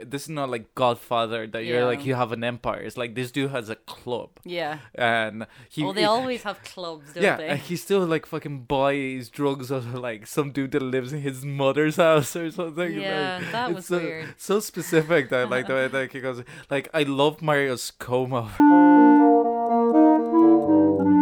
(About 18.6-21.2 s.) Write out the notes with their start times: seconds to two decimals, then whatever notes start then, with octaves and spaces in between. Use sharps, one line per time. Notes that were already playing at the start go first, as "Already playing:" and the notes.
Already playing: D4
18.71 F3
18.96 A#3
19.19 A#3
19.44 A#3
19.69 A#3
19.93 A#3 D#4
20.17 A#3
20.30 E4
20.42 D3
20.66 G2 D#4
20.91 F#3
20.99 C#4
21.03 D4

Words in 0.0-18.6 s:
This is not like Godfather that you're like you have an empire. It's like this dude has a club Yeah. and he. well, they he- always have clubs, don't yeah, they? and he still like fucking buys drugs or like some dude that lives in his mother's house or something. Yeah, like, that it's was so, weird. So specific that like the way that he goes like I love Mario's comb over.